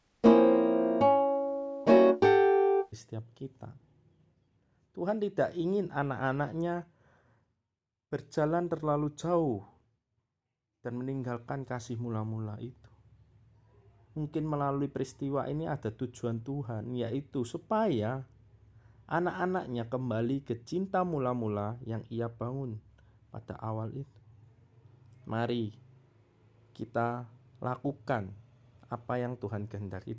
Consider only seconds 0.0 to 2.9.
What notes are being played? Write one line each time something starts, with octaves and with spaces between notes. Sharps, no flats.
F3 A#3 C4 C#4 E4 C5
C#4
G3 A#3 C#4 D4 E4 F#4
G4 A4 F#5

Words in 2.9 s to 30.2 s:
setiap kita. Tuhan tidak ingin anak-anaknya berjalan terlalu jauh dan meninggalkan kasih mula-mula itu. Mungkin melalui peristiwa ini ada tujuan Tuhan, yaitu supaya anak-anaknya kembali ke cinta mula-mula yang ia bangun pada awal itu. Mari kita lakukan apa yang Tuhan kehendaki